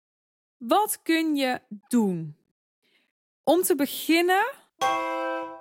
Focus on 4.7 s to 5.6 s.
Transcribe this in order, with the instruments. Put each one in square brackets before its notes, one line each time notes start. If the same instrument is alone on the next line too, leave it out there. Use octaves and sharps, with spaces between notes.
[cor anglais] E4 [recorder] C5 [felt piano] G5 [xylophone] C#6